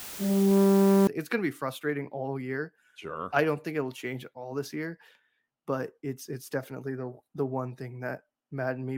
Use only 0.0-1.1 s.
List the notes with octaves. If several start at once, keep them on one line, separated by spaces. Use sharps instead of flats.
G3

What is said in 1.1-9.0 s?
thing. It's going to be frustrating all year. Sure. I don't think it'll change at all this year, but it's it's definitely the the one thing that maddened me.